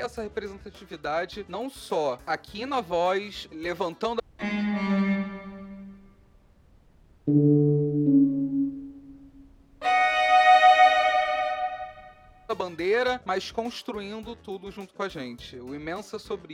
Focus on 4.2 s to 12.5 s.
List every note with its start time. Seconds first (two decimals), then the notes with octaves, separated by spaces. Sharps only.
4.39 G#3
4.74 G3
7.27 D3
8.06 C#4
9.83 D#5 F#5